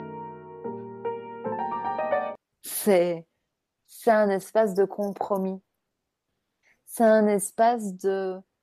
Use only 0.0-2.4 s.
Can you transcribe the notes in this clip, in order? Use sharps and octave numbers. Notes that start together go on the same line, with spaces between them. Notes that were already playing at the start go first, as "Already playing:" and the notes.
Already playing: F#2 D#3 A3 A#4
A#2 G3 A#3 A#4
A#4
A2 F#3 A#3 A4 C5
A5
G5 A#5
A#5 D6
G5 A#5
D#5 G5
D5 F#5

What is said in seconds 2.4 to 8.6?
C'est, c'est un espace de compromis. C'est un espace de,